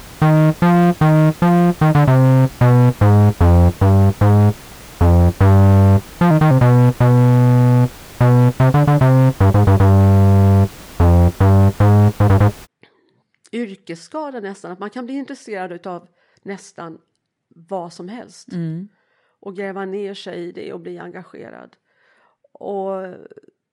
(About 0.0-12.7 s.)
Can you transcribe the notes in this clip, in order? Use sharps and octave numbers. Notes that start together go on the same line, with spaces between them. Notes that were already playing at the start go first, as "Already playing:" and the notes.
D#3
F3
D#3
F3
D#3
D3
C3
B2
G#2
F2
G2
G#2
F2
G2
F3
D#3
D#3
C3
B2
B2
B2
C3
D3
D3
C3
G2
G#2
G2
G2
F2
G2
G#2
G#2
G2
G#2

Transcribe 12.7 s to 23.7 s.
yrkesskada nästan, att man kan bli intresserad av nästan vad som helst. Mm. Och gräva ner sig i det och bli engagerad. Och